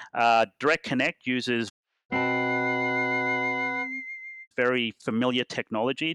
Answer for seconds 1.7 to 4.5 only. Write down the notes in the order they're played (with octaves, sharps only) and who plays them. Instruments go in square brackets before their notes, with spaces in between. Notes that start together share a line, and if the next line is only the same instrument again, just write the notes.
[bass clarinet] B2 [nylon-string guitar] C4 A5 [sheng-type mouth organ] B4 F#5 [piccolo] C7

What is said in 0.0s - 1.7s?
Uh, Direct Connect uses